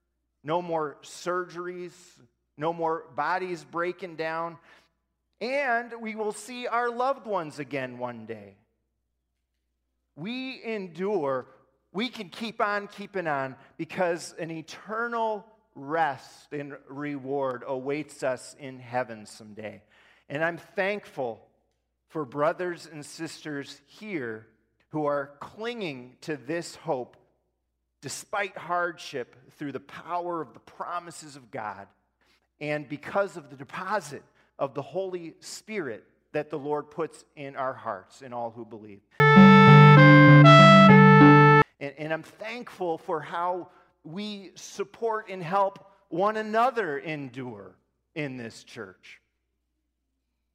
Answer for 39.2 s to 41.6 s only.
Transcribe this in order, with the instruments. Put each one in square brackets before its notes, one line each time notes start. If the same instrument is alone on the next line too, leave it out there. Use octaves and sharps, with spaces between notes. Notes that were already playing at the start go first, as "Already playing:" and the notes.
Already playing: [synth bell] D3 [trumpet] A4
[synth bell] G3
D3
[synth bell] D4 [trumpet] C5
[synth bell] D3
[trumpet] E5
[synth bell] G3
[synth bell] D3 [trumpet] A4
[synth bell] D4